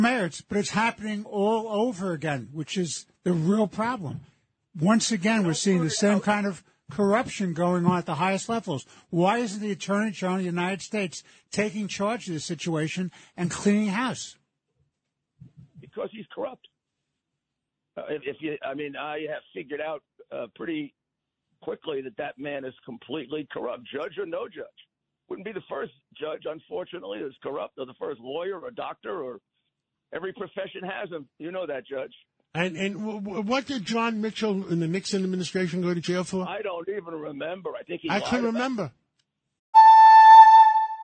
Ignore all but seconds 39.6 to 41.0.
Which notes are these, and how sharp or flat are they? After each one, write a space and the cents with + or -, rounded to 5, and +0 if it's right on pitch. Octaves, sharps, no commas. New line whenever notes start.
A5 +10